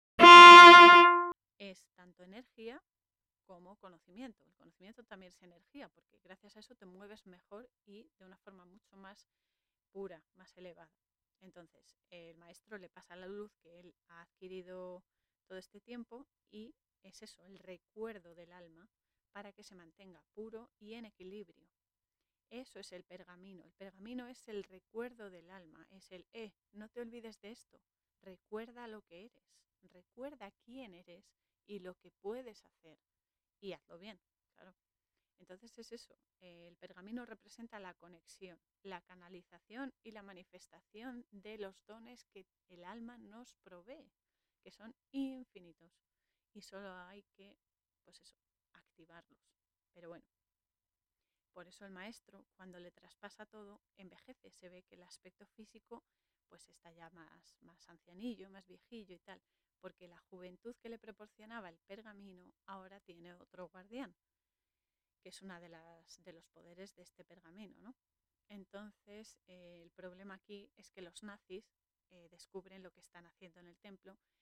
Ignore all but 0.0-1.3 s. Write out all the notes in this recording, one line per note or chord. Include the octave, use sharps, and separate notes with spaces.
F4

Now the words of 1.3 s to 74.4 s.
es tanto energía como conocimiento. El conocimiento también es energía, porque gracias a eso te mueves mejor y de una forma mucho más pura, más elevada. Entonces, el maestro le pasa la luz que él ha adquirido todo este tiempo y es eso, el recuerdo del alma para que se mantenga puro y en equilibrio. Eso es el pergamino. El pergamino es el recuerdo del alma, es el, eh, no te olvides de esto, recuerda lo que eres, recuerda quién eres y lo que puedes hacer y hazlo bien, claro. Entonces es eso, el pergamino representa la conexión, la canalización y la manifestación de los dones que el alma nos provee, que son infinitos. Y solo hay que, pues eso, activarlos. Pero bueno, por eso el maestro, cuando le traspasa todo, envejece, se ve que el aspecto físico pues está ya más, más ancianillo, más viejillo y tal, porque la juventud que le proporcionaba el pergamino ahora tiene otro guardián, que es una de, de los poderes de este pergamino, ¿no? Entonces, eh, el problema aquí es que los nazis eh, descubren lo que están haciendo en el templo